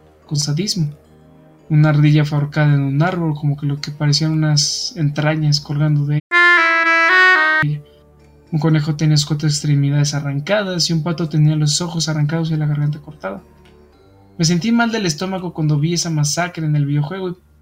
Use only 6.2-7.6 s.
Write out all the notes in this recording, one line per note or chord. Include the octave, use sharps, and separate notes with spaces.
F4
E4
E4
F#4
D#4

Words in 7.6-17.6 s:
ella. Un conejo tenía sus cuatro extremidades arrancadas y un pato tenía los ojos arrancados y la garganta cortada. Me sentí mal del estómago cuando vi esa masacre en el videojuego y